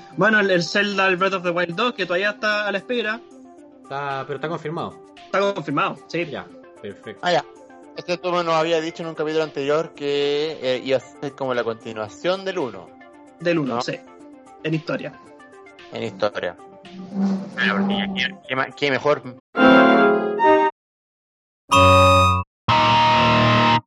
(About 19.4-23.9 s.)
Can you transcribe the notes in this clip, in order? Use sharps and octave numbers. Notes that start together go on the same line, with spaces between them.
E3 F#3 A3 C4 C5 F5
G#4
D#4 G4 A#5
F#2 C#4 B5 C#6 D#6 E7
A#2 D#4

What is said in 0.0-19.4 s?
Bueno, el, el Zelda, el Breath of the Wild 2, que todavía está a la espera, Está, pero está confirmado. está confirmado. Sí, Ya, perfecto. Ah, ya. Este tú nos había dicho en un capítulo anterior que eh, iba a ser como la continuación del 1 del 1, No. sí. En historia. en historia. Bueno, porque ya- ¿qué, qué ma- qué mejor